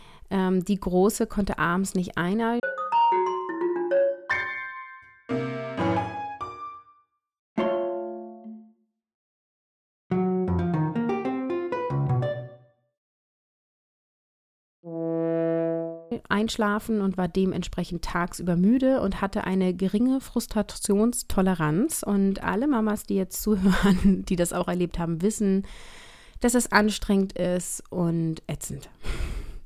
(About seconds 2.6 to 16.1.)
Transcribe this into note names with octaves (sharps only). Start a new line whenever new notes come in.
C5
D#6
A#5
F#4
C6
E4
F4
D4
C#5
C6 G6 A6 C7 C#7
C3 A#3
F#2 A2 E3 C#4
G#5
D6
A3 F4 C#5 C6
F#3
F2
F3
D#3
A#3
G4
C4
F4
B4
C#2
B2
D5
E3